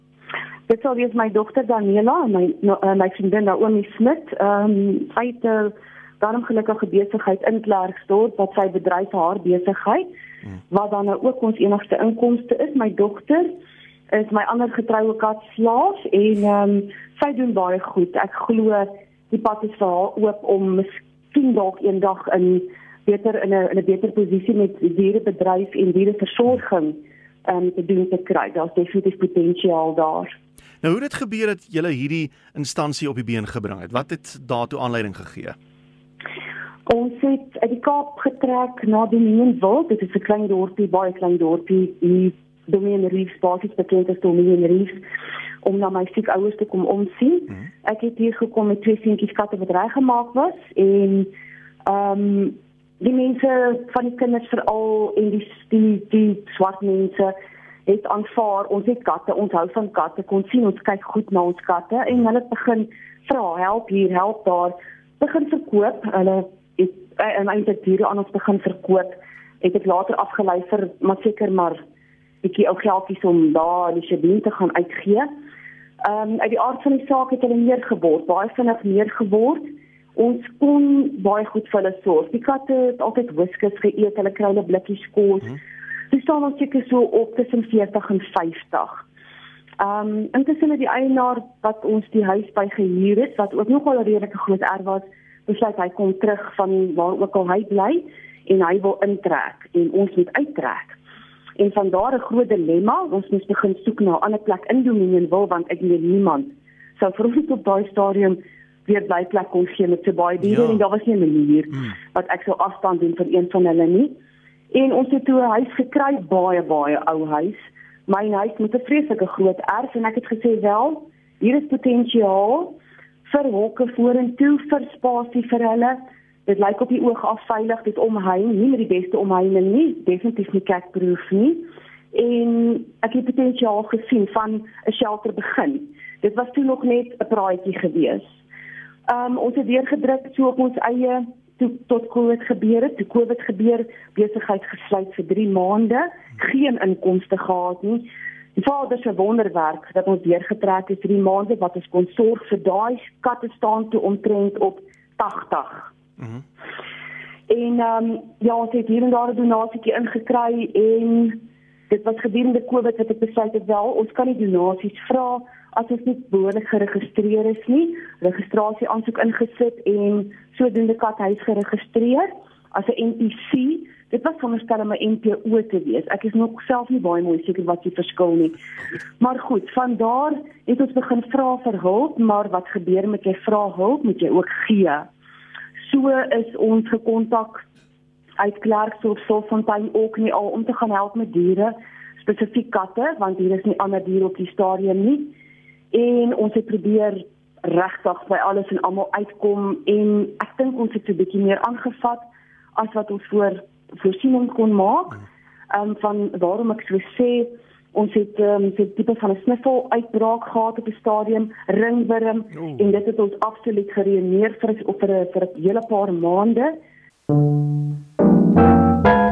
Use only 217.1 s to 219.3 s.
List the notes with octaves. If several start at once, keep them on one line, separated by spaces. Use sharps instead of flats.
D3
E3 F3 G3 G#3 A#3 D4
F2 E3 A#3 C#4 G5 E6
C#2 G#3 B4 F5 A5 G#6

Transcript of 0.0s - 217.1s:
Dit sal wees my dogter Daniela en my no, uh, my vriendin Naomi Smit. Ehm um, sy het 'n daarom gelukkige besigheid in Klerksdorp wat sy bedryf haar besigheid hmm. wat dan nou ook ons enigste inkomste is. My dogter is my ander getroue kat slaaf en ehm um, sy doen baie goed. Ek glo die pad is vir haar oop om miskien dalk eendag in beter in 'n in 'n beter posisie met dierebedryf en diereversorging ehm um, te doen te kry. Daar's definitief potensiaal daar. Nou hoe het dit gebeur dat jy hierdie instansie op die been gebring het? Wat het daartoe aanleiding gegee? Ons het uit die Kaap getrek na Dominion Dit is 'n klein dorpie, baie klein dorpie hier Dominion Reefs basies bekend as Dominion Reefs om na my siek ouers te kom omsien. Mm -hmm. Ek het hier gekom met twee seentjies katte wat reg gemaak was en ehm um, die mense van die kinders veral en die die, die swart mense het aanvaar ons het katte, ons hou van katte. Kon sien ons kyk goed na ons katte en hulle begin vra help hier, help daar, begin verkoop. Hulle het en eintlik diere aan ons begin verkoop. Het ek later afgelei vir maar seker maar bietjie ou geldjies om daar die skedule te gaan uitgee. Ehm um, uit die aard van die saak het hulle meer geword, baie vinnig meer geword. Ons kon baie goed vir hulle sorg. Die katte het altyd whiskas geëet, hulle kry hulle blikkies kos. Hmm. Dis staan ons seker so op tussen 40 en 50. Ehm um, intussen het die eienaar wat ons die huis by gehuur het, wat ook nogal 'n redelike groot erf was, besluit hy kom terug van waar ook al hy bly en hy wil intrek en ons moet uittrek en van daar 'n groot dilemma. Ons moet begin soek na 'n ander plek in Dominion wil want ek weet niemand sou vir ons op daai stadium weer bly plek kon gee met so baie diere ja. en daar was nie 'n manier hmm. wat ek sou afstand doen vir een van hulle nie. En ons het toe 'n huis gekry baie baie ou huis. My huis met 'n vreeslike groot erf. En ek het gesê wel hier is potensiaal. Vir hokke vorentoe vir spasie vir hulle dit lyk op die oog af veilig dit omheining nie met die beste omheining nie definitief nie kerkproof nie. En ek het potensiaal gesien van 'n shelter begin. Dit was toe nog net 'n praatjie gewees. Um, ons het weer gedruk so op ons eie toe tot Covid gebeur het. Toe Covid gebeur besigheid gesluit vir 3 maande geen inkomste gehad nie. Vader se wonderwerk dat ons weer getrek het vir die maande wat ons kon sorg vir daai katte staan toe omtrent op 80 Mhm. En ehm um, ja, ons het hier en daar 'n donasietjie ingekry en dit was gedurende Covid wat ek besluit het wel, ons kan nie donasies vra as ons nie behoorlik geregistreer is nie. Registrasie aansoek ingesit en sodoende kathuis geregistreer as 'n NPC. Dit was veronderstel om 'n NPO te wees. Ek is nog self nie baie mooi seker wat die verskil nie. Maar goed, van daar het ons begin vra vir hulp, maar wat gebeur met jy vra hulp, moet jy ook gee so is ons gekontak uit Klerksdorp Solfontein ook nie al om te gaan help met diere spesifiek katte want hier is nie ander diere op die stadium nie en ons het probeer regtig by alles en almal uitkom en ek dink ons het 'n bietjie meer aangevat as wat ons voor voorsiening kon maak. Ehm um, van waarom ek so sê ons het um, so tipe van 'n sniffel uitbraak gehad op 'n stadium ringworm Oeh. en dit het ons absoluut gereëneer vir vir 'n vir 'n hele paar maande.